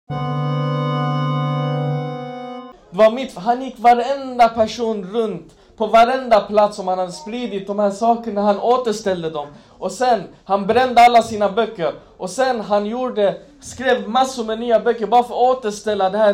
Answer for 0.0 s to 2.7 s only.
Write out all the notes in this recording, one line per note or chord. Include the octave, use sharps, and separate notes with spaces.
D3 B3 C4 F#5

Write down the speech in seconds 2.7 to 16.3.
Det var mitt, han gick varenda person runt. På varenda plats som han hade spridit de här sakerna, han återställde dem. Och sen, han brände alla sina böcker. Och sen han gjorde, skrev massor med nya böcker bara för att återställa det här